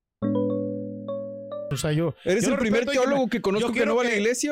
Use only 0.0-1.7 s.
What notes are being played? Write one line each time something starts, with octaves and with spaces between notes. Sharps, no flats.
A2 G#3 B3 D4 C#5
B4
C#5
C#5
D5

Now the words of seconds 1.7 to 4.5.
O sea, yo. Eres yo el primer y teólogo me- que conozco que no va a la iglesia,